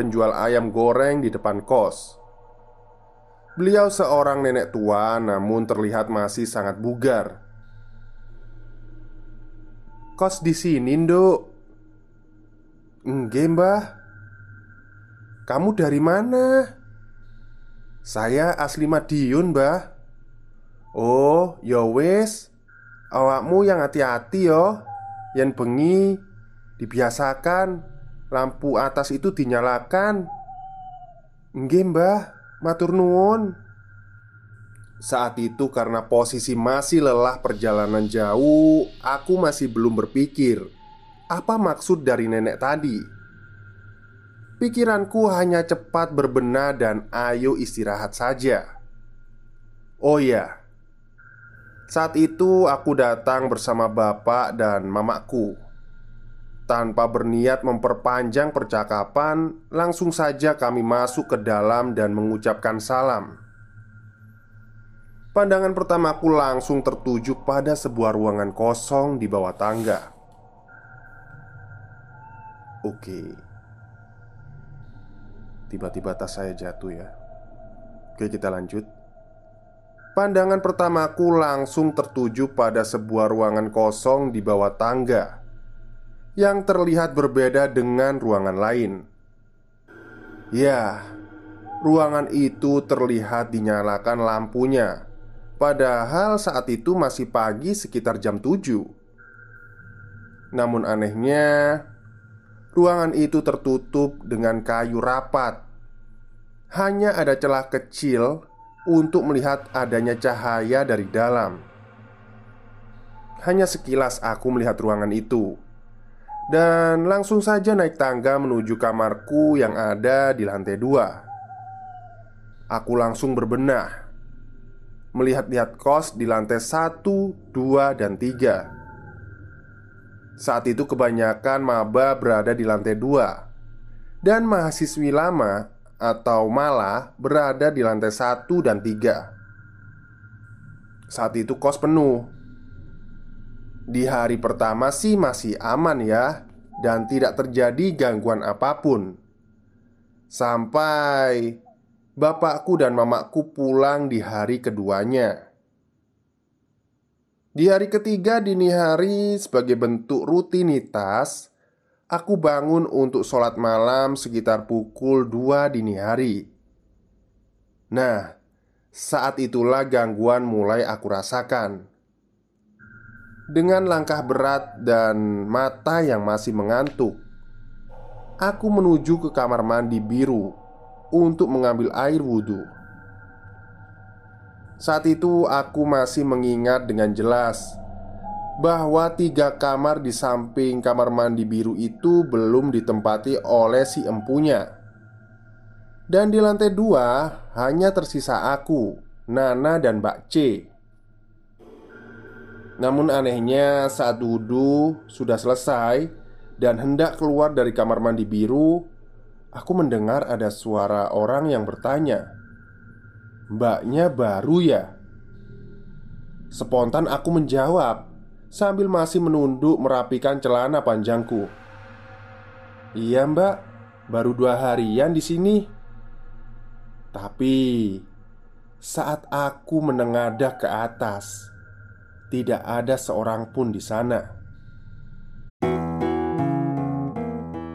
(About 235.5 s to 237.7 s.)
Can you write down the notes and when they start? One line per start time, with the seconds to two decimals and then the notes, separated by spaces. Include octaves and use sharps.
235.62 E2 F#4
236.01 E3 F#4
236.38 C#3
236.77 E2
237.16 E2 A#3
237.54 E3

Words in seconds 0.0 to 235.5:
penjual ayam goreng di depan kos. Beliau seorang nenek tua, namun terlihat masih sangat bugar. "Kos di sini, Nduk?" "Enggak, Mbah." "Kamu dari mana?" "Saya asli Madiun, Mbah." "Oh, ya wis. Awakmu yang hati-hati yo." Yang bengi Dibiasakan Lampu atas itu dinyalakan Nggih mbah Matur nuwun Saat itu karena posisi masih lelah perjalanan jauh Aku masih belum berpikir Apa maksud dari nenek tadi? Pikiranku hanya cepat berbenah dan ayo istirahat saja. Oh ya saat itu aku datang bersama bapak dan mamaku. Tanpa berniat memperpanjang percakapan Langsung saja kami masuk ke dalam dan mengucapkan salam Pandangan pertamaku langsung tertuju pada sebuah ruangan kosong di bawah tangga. Oke. Tiba-tiba tas saya jatuh ya. Oke kita lanjut. Pandangan pertamaku langsung tertuju pada sebuah ruangan kosong di bawah tangga yang terlihat berbeda dengan ruangan lain. Ya, ruangan itu terlihat dinyalakan lampunya, padahal saat itu masih pagi sekitar jam 7. Namun anehnya, ruangan itu tertutup dengan kayu rapat. Hanya ada celah kecil untuk melihat adanya cahaya dari dalam. Hanya sekilas aku melihat ruangan itu dan langsung saja naik tangga menuju kamarku yang ada di lantai dua. Aku langsung berbenah melihat-lihat kos di lantai satu, dua, dan tiga. Saat itu kebanyakan maba berada di lantai dua Dan mahasiswi lama atau malah berada di lantai satu dan tiga. Saat itu kos penuh. Di hari pertama sih masih aman ya, dan tidak terjadi gangguan apa pun. Sampai bapakku dan mamaku pulang di hari keduanya. Di hari ketiga dini hari sebagai bentuk rutinitas Aku bangun untuk sholat malam sekitar pukul 2 dini hari. Nah, saat itulah gangguan mulai aku rasakan. Dengan langkah berat dan mata yang masih mengantuk, aku menuju ke kamar mandi biru untuk mengambil air wudhu. Saat itu, aku masih mengingat dengan jelas bahwa tiga kamar di samping kamar mandi biru itu belum ditempati oleh si empunya, dan di lantai dua hanya tersisa aku, Nana, dan Mbak C. Namun anehnya saat wudhu sudah selesai Dan hendak keluar dari kamar mandi biru Aku mendengar ada suara orang yang bertanya Mbaknya baru ya? Spontan aku menjawab Sambil masih menunduk merapikan celana panjangku Iya mbak, baru dua harian di sini Tapi Saat aku menengadah ke atas tidak ada seorang pun di sana.